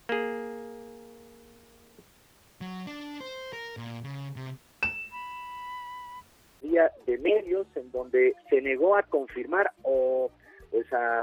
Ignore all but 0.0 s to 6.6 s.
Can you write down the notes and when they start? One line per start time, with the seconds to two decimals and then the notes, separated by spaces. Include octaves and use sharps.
0.09 A#3 G#4
2.61 F#3
2.87 D4
3.20 C5
3.53 A#4
3.77 A#2
4.04 C#3
4.36 C3
4.83 E7
5.12 B5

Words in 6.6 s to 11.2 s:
día de medios en donde se negó a confirmar o pues a